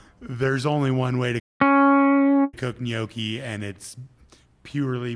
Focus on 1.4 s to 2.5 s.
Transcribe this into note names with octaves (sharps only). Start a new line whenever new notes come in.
C#4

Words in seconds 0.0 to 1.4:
there's only one way to